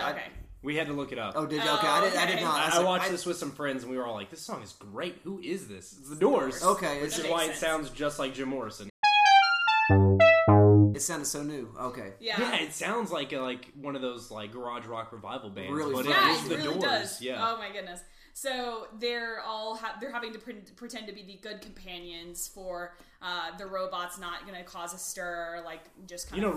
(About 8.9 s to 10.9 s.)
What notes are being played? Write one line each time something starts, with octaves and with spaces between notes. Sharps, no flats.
G#5
G5
F6
A5
G2
E5
G#2